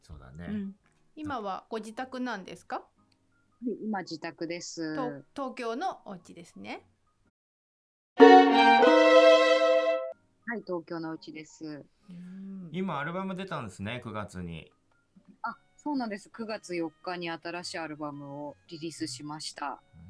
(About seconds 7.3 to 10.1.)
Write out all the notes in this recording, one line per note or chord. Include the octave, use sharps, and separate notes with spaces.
C#4 F#4 A4 A#4
A#3 G5
D#4 B4 C5 E5